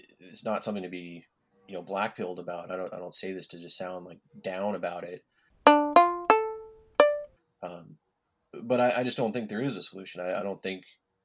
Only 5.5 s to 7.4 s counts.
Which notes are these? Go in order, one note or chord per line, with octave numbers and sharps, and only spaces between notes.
D4
F4
A4
D5